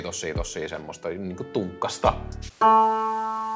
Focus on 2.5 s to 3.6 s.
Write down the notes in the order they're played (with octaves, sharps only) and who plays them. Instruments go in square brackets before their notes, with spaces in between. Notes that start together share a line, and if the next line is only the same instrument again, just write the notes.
[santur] A3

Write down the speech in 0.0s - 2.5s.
tosi, tosi semmoista niinku tunkkasta.